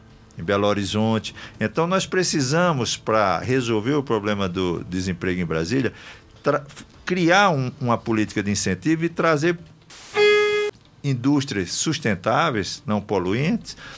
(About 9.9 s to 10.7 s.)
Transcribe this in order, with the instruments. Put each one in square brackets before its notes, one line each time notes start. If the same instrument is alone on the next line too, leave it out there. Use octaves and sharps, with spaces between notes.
[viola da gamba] G#4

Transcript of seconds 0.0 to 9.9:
em Belo Horizonte. Então nós precisamos, para resolver o problema do desemprego em Brasília, criar um- uma política de incentivo e trazer